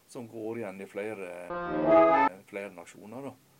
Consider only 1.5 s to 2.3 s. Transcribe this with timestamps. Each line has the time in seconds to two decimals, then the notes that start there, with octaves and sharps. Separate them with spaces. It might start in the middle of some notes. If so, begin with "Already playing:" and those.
Already playing: F3
1.62 D#2
1.81 E3
1.89 G#4
2.01 C#3
2.13 A4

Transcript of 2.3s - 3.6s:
flere nasjoner, da.